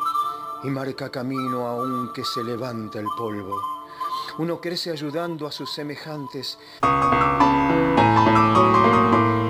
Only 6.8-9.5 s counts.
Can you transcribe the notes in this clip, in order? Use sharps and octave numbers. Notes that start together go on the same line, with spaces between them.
C#2 C#6 D#6
C#6 D#6
C#2
D6 E6
C#3 A5 B5
E3
A2 G#5 A#5
A5 B5
A2
D6 E6
F#3 C#6 D#6
C6 D6
A#3
C#6 D#6
A2 C6 D6